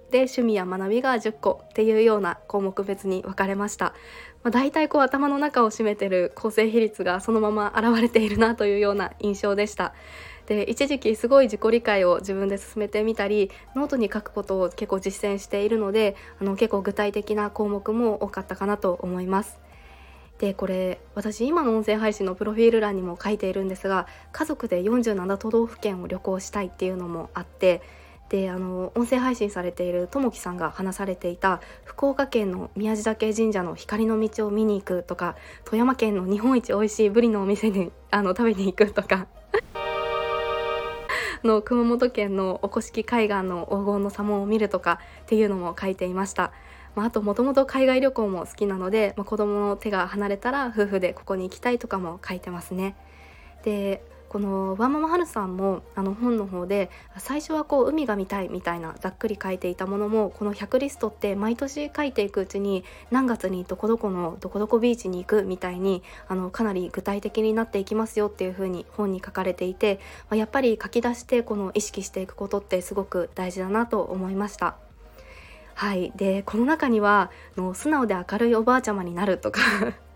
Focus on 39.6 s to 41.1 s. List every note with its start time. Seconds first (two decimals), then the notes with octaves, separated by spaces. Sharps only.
39.75 G4 A#4 D5 D#5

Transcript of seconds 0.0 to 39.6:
で趣味や学びが10個っていうような項目別に分かれました。まあ、大体こう頭の中を占めてる構成比率がそのまま現れているなというような印象でした。で一時期すごい自己理解を自分で進めてみたりノートに書くことを結構実践しているのであの結構具体的な項目も多かったかなと思います。でこれ私今の音声配信のプロフィール欄にも書いているんですが家族で47都道府県を旅行したいっていうのもあって であの音声配信されているともきさんが話されていた福岡県の宮地嶽神社の光の道を見に行くとか富山県の日本一美味しいブリのお店にあの食べに行くとか